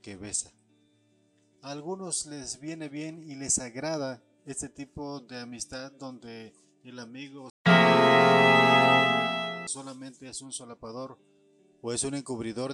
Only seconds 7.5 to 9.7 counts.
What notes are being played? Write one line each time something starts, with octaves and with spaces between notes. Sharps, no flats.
C3 F3 A3 A#3 G#4 E5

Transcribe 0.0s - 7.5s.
que besa. A algunos les viene bien y les agrada este tipo de amistad donde el amigo